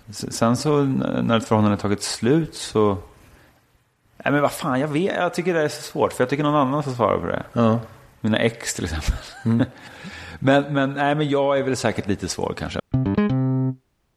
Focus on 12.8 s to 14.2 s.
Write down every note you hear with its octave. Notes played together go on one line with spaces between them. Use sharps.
C3
G2
G#3
C3